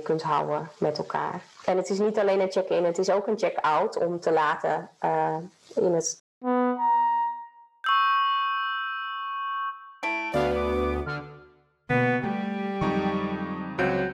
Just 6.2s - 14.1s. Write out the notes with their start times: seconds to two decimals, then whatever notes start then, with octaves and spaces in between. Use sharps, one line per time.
6.44 B3
6.79 A#5
7.84 C#6 E6 G6
10.03 A3 E4 D7
10.34 D2 B3 F#4 D5 F5
10.55 D6
11.06 D3 F6
11.90 B2 D3 A#3 B3
12.24 G3 A3 G4
12.81 F2 D3 F#3 G#3 D#4 C#6
13.78 C#2 F#3 C4 G6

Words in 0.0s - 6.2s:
kunt houden met elkaar. En het is niet alleen een check-in, het is ook een check-out om te laten uh, in het